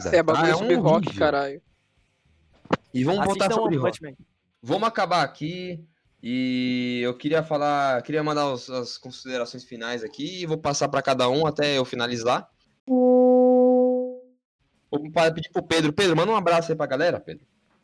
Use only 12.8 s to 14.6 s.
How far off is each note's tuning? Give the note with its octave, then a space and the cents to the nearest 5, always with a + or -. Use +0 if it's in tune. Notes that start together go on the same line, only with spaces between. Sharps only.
B3 +30